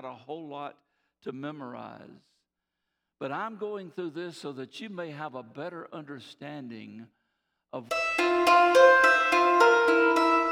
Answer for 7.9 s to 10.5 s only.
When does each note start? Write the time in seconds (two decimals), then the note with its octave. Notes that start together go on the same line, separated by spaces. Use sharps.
7.91 E5
8.18 F4
8.47 F4
8.75 C5
9.04 E5
9.32 F4
9.60 A#4
9.88 E4
10.16 E5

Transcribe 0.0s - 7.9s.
a whole lot to memorize. But I'm going through this so that you may have a better understanding of